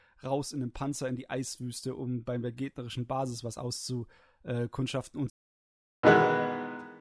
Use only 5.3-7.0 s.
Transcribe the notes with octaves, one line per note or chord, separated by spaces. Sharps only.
B2 D#3 E3 G#3 B3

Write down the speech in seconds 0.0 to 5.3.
raus in den Panzer in die Eiswüste, um beim der gegnerischen Basis was auszukundschaften und